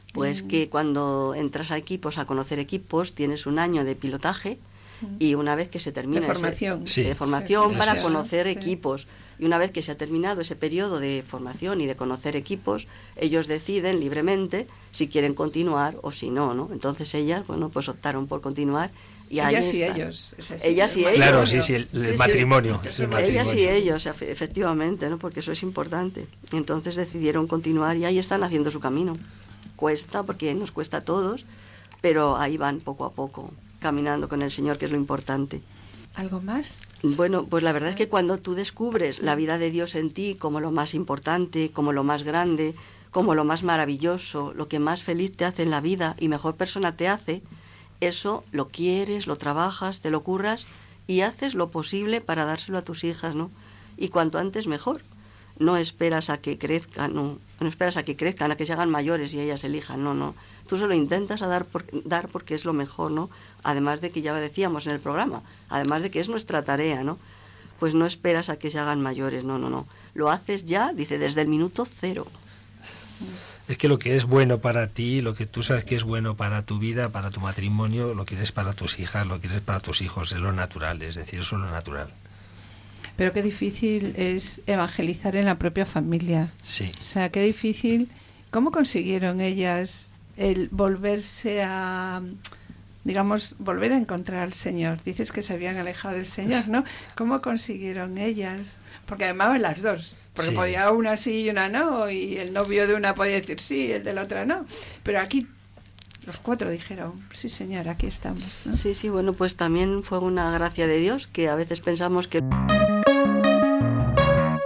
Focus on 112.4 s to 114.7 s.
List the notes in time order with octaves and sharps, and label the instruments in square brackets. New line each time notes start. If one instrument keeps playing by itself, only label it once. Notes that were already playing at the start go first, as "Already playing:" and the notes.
Already playing: [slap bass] C3
C2
[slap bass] G#3 [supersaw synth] D#5
[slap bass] G#3
[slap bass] C#4 [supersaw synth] C#5
[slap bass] G#3
[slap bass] C#4 [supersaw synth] D#5
[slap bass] C#4
A#2
C2
[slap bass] D#2 [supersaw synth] C#5
[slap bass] D#2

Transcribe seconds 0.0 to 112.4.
Pues que cuando entras a equipos, a conocer equipos, tienes un año de pilotaje y una vez que se termina de formación, de formación para conocer equipos. Y una vez que se ha terminado ese periodo de formación y de conocer equipos ellos deciden libremente si quieren continuar o si no no entonces ellas bueno pues optaron por continuar y ellas y ellos ellas y ellos. Claro sí sí el, matrimonio, ellas y ellos efectivamente no porque eso es importante. Entonces decidieron continuar y ahí están haciendo su camino. Cuesta porque nos cuesta a todos pero ahí van poco a poco caminando con el Señor, que es lo importante. ¿Algo más? Bueno, pues la verdad es que cuando tú descubres la vida de Dios en ti como lo más importante, como lo más grande, como lo más maravilloso, lo que más feliz te hace en la vida y mejor persona te hace, eso lo quieres, lo trabajas, te lo curras y haces lo posible para dárselo a tus hijas, ¿no? Y cuanto antes mejor. No esperas a que crezcan, no, esperas a que crezcan, a que se hagan mayores y ellas elijan, no, no tú se lo intentas dar, dar porque es lo mejor, ¿no? Además de que ya lo decíamos en el programa, además de que es nuestra tarea, ¿no? Pues no esperas a que se hagan mayores, no, no, no. Lo haces ya, dice, desde el minuto cero. Es que lo que es bueno para ti, lo que tú sabes que es bueno para tu vida, para tu matrimonio, lo quieres para tus hijas, lo quieres para tus hijos, es lo natural, es decir, eso es lo natural. Pero qué difícil es evangelizar en la propia familia. Sí. O sea, qué difícil. ¿Cómo consiguieron ellas el volverse a digamos, volver a encontrar al Señor. Dices que se habían alejado del Señor, ¿no? ¿Cómo consiguieron ellas? Porque además las dos, porque podía una sí y una no, y el novio de una podía decir sí, el de la otra no. Pero aquí los cuatro dijeron, sí Señor, aquí estamos. Sí, sí, bueno, pues también fue una gracia de Dios, que a veces pensamos que